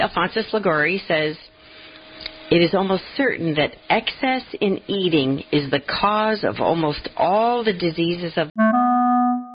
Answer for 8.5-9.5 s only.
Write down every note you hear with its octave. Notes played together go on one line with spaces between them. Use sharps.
A3
B3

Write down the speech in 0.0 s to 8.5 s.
Alphonsus Liguori says, it is almost certain that excess in eating is the cause of almost all the diseases of